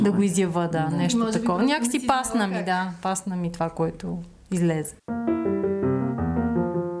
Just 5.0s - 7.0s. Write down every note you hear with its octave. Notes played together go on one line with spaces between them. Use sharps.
A#3
E4
G3
G3
C3
A#3
E2
A#3
F3
F3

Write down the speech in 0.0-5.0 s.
Да го изява, да, да. нещо Може такова. Някакси пасна ми, да, пасна ми това, което излезе.